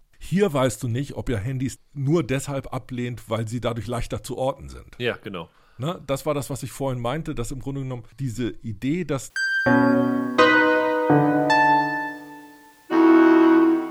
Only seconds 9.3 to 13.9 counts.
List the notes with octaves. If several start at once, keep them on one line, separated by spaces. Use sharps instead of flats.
G6
B2 C#4
D#4 B4 D#5 C6
D3
A5
F2 D#4 E4 F#4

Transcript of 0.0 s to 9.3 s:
Hier weißt du nicht, ob er Handys nur deshalb ablehnt, weil sie dadurch leichter zu orten sind. Ja, genau. Na, das war das, was ich vorhin meinte, dass im Grunde genommen diese Idee, dass